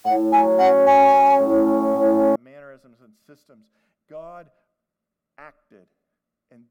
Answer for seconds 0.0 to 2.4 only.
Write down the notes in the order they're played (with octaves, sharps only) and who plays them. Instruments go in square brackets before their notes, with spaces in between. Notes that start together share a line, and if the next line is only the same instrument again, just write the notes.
[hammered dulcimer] A2 [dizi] F#5
[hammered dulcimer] F#3 [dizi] G#5
[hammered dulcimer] C#4 [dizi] F#5
[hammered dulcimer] C#4 [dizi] G#5
[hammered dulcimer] C#4
A2
C#4
A2
C#4